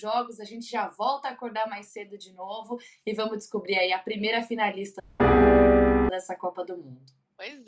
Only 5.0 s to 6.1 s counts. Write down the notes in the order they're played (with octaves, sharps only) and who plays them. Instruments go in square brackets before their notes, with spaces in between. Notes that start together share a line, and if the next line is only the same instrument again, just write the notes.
[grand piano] C2 B3 G4 G#4 D5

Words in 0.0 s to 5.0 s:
jogos, a gente já volta a acordar mais cedo de novo e vamos descobrir aí a primeira finalista